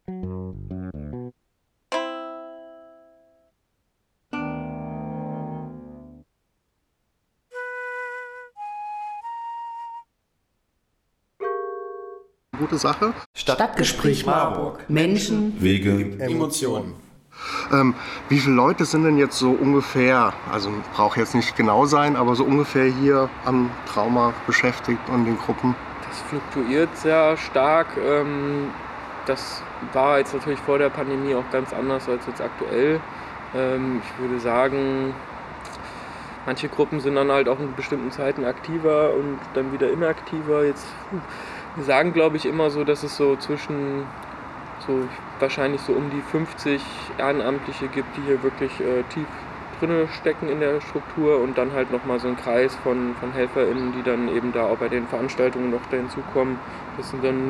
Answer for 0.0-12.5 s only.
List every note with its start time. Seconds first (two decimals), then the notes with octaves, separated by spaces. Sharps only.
0.08 F#3
0.23 F#2
0.53 G1
0.71 F#2
0.94 D2
1.13 B2
1.92 C4 E4
4.33 D2 D#3 B3 D4 D7
7.52 B4
8.57 G#5
9.23 A#5
11.40 G4 G#4 A#4 F5 C#6 G6